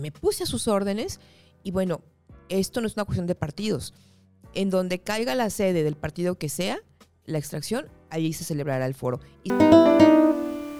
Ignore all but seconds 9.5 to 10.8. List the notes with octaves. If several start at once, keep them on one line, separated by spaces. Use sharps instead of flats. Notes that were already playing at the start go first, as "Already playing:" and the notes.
Already playing: G3 B3
D#4
E4
D4
D#4